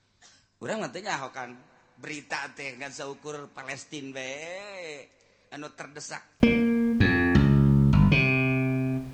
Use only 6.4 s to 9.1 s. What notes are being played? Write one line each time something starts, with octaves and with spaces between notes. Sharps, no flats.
A#3
F2
C#2
G1
C3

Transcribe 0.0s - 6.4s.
Urang mah teh kan berita teh ngan saukur Palestina bae anu terdesak.